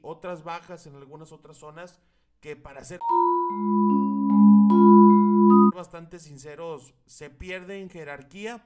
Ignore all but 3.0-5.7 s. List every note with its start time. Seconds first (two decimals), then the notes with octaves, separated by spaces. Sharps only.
3.01 A#5
3.09 F4 B5
3.50 G#3
3.90 C#4
4.30 G#3
4.70 F4 B5
5.10 G#3
5.50 C#4 D#6